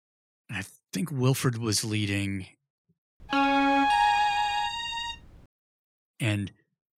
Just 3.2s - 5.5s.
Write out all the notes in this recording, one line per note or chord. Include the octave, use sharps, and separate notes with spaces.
C#4 G#5
A#5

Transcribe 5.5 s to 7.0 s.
and